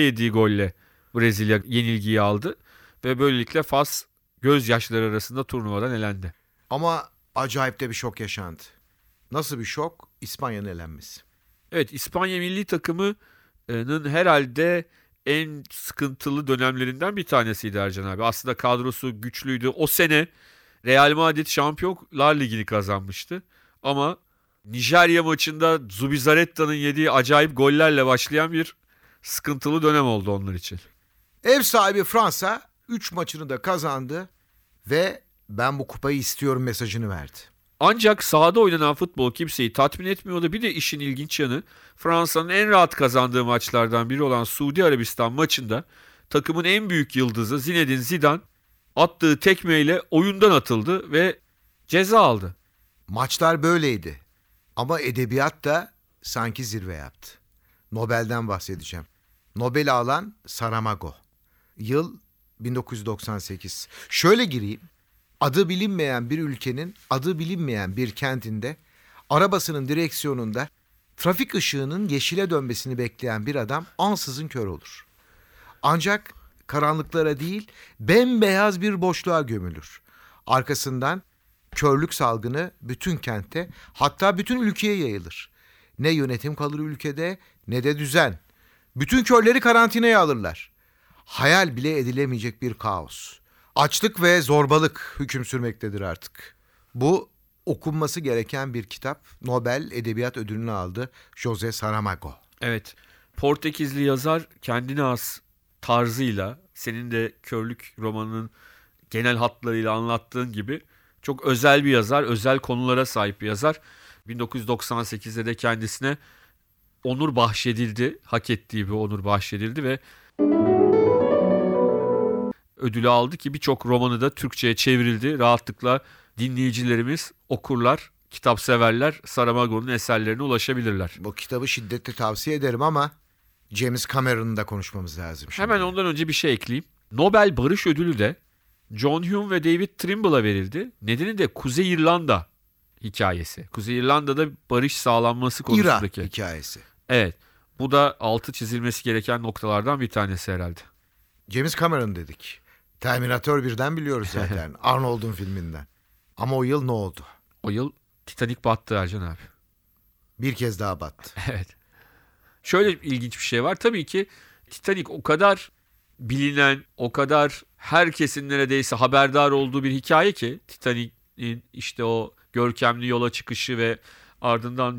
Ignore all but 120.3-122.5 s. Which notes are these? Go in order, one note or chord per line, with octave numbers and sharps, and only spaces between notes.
G#3 D4
E4
A2
F#4
E3 G#4
A4
G#2
B4
B3 C#5
D5
F#3 C#5
D5
F#3 C#5
B4
B2
A4
B3 B4
A4
G#3